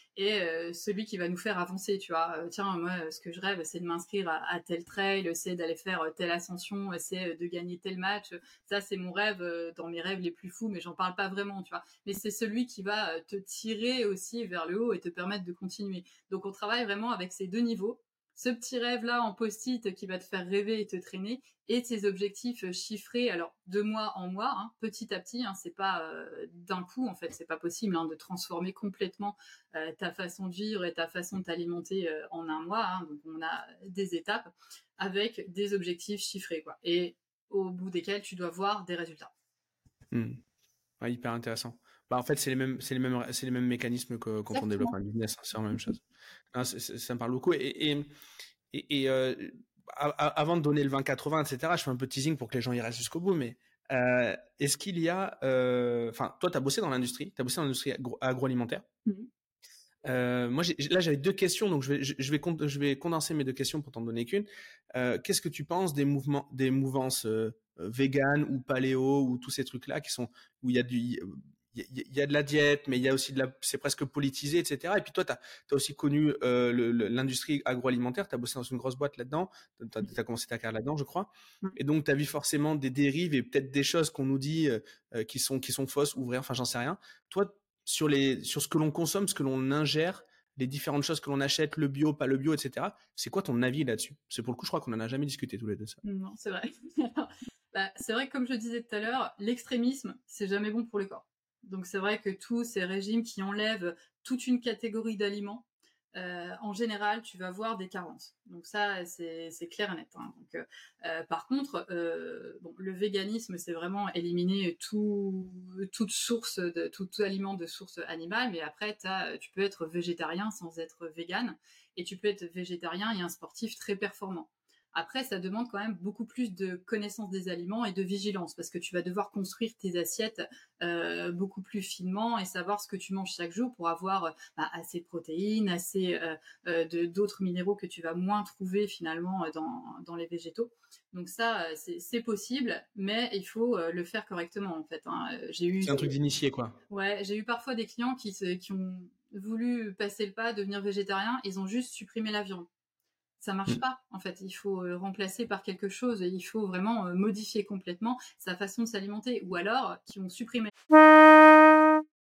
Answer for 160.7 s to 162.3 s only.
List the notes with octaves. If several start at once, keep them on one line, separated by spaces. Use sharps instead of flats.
D#4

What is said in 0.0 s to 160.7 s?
et celui qui va nous faire avancer, tu vois. tiens, moi, ce que je rêve, c'est de m'inscrire à, tel trail, c'est d'aller faire telle ascension, c'est de gagner tel match. Ça, c'est mon rêve dans mes rêves les plus fous, mais j'en parle pas vraiment, tu vois. Mais c'est celui qui va te tirer aussi vers le haut et te permettre de continuer. Donc, on travaille vraiment avec ces deux niveaux ce petit rêve là en post-it qui va te faire rêver et te traîner et tes objectifs chiffrés alors de mois en mois hein, petit à petit hein, c'est pas euh, d'un coup en fait c'est pas possible hein, de transformer complètement euh, ta façon de vivre et ta façon de t'alimenter euh, en un mois donc on a des étapes avec des objectifs chiffrés quoi. Et au bout desquels tu dois voir des résultats. Hmm. hyper intéressant bah, en fait, c'est les mêmes, c'est les mêmes, c'est les mêmes mécanismes que quand on développe un business. Hein, c'est la même chose. ça me parle beaucoup. Et, et, et, euh, avant de donner le 20-80, etc., je fais un peu de teasing pour que les gens y restent jusqu'au bout. Mais euh, est-ce qu'il y a, euh, enfin, toi, tu as bossé dans l'industrie, tu as bossé dans l'industrie agroalimentaire. Mm-hmm. Euh, moi, là, j'avais deux questions, donc je vais, je, vais, je vais condenser mes deux questions pour t'en donner qu'une. Euh, Qu'est-ce que tu penses des mouvements, des mouvances euh, vegan ou paléo ou tous ces trucs-là qui sont où il y a du, il y, a de la diète, mais il y a aussi de la, c'est presque politisé, etc. Et puis toi, tu as, aussi connu euh, l'industrie agroalimentaire, tu as bossé dans une grosse boîte là-dedans, tu as, commencé ta carrière là-dedans, je crois. Et donc, tu as vu forcément des dérives et peut-être des choses qu'on nous dit euh, euh, qui sont qui sont fausses ou vraies, enfin, j'en sais rien. Toi, sur les sur ce que l'on consomme, ce que l'on ingère, les différentes choses que l'on achète, le bio, pas le bio, etc. C'est quoi ton avis là-dessus? C'est pour le coup, je crois qu'on en a jamais discuté tous les deux. Ça. Non, c'est vrai. bah, c'est vrai que comme je disais tout à l'heure, l'extrémisme, c'est jamais bon pour le corps. Donc c'est vrai que tous ces régimes qui enlèvent toute une catégorie d'aliments, euh, en général, tu vas voir des carences. Donc ça, c'est clair et net. Hein. Donc, euh, euh, par contre, bon, le véganisme, c'est vraiment éliminer tout, toute source de tout, aliment de source animale. Mais après, tu peux être végétarien sans être vegan, et tu peux être végétarien et un sportif très performant. Après, ça demande quand même beaucoup plus de connaissance des aliments et de vigilance parce que tu vas devoir construire tes assiettes euh, beaucoup plus finement et savoir ce que tu manges chaque jour pour avoir bah, assez de protéines, assez euh, euh, de d'autres minéraux que tu vas moins trouver finalement dans, dans les végétaux. Donc ça, c'est possible, mais il faut le faire correctement en fait. Hein. J'ai eu c'est un truc d'initié quoi. Ouais, j'ai eu parfois des clients qui, qui ont voulu passer le pas, devenir végétarien, ils ont juste supprimé la viande ça marche mm. pas en fait. Il faut euh, remplacer par quelque chose. Il faut vraiment euh, modifier complètement sa façon de s'alimenter, ou alors qui ont supprimé